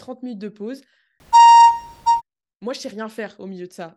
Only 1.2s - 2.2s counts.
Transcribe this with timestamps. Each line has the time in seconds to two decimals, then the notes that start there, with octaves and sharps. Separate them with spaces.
1.33 A#5
2.06 A#5